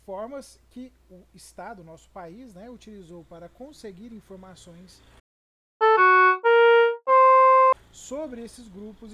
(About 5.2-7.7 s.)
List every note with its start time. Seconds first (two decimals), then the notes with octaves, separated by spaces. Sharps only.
5.81 A4
5.98 F#4
6.45 A#4
7.08 C5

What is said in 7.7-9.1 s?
sobre esses grupos